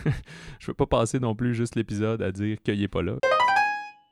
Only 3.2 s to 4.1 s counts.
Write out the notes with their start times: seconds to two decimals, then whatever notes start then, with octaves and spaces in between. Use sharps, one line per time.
3.23 C5
3.31 D#5
3.40 B5
3.48 G5
3.56 G#5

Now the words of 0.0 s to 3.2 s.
je veux pas passer non plus juste l'épisode à dire qu'il n'est pas là.